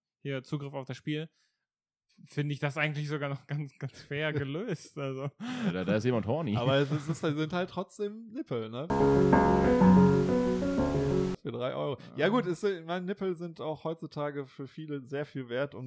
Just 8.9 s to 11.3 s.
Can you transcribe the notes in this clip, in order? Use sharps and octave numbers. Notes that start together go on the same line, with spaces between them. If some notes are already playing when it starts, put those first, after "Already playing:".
Already playing: C#2
C#3
F#3
C#2
F#3
B3
F#2
C#3
F#3
B3
F#3
C#4
D2
C#3
F#3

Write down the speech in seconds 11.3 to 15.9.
Für drei Euro. Ja gut, es, sind- meine Nippel sind auch heutzutage für viele sehr viel wert, um